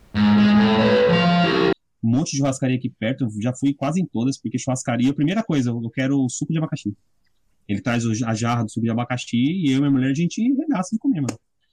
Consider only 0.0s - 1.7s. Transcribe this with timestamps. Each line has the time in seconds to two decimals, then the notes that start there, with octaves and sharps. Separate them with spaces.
0.15 G#2
0.37 G#3
0.56 A2
0.79 B4 C#5
1.08 F3 C6
1.44 E4 G4